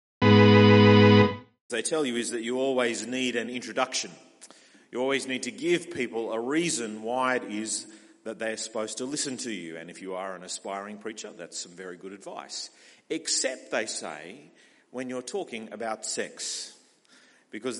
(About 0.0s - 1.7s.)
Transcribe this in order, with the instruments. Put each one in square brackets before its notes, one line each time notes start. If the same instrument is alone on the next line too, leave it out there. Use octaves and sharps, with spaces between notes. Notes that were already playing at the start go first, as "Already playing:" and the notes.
[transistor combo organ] G#2 B3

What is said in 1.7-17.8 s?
they tell you is that you always need an introduction. You always need to give people a reason why it is that they're supposed to listen to you. And if you are an aspiring preacher, that's some very good advice. Except, they say, when you're talking about sex. Because